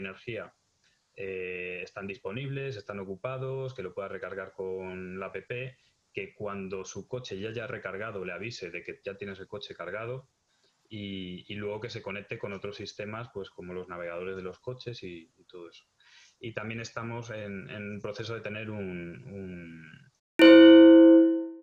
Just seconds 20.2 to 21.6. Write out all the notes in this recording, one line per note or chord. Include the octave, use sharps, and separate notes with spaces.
E4 C5